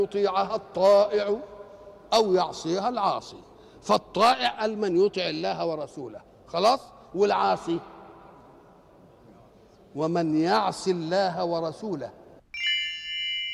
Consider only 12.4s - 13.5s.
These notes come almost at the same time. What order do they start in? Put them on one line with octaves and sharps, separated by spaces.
D7 F7 C7 F#7 A6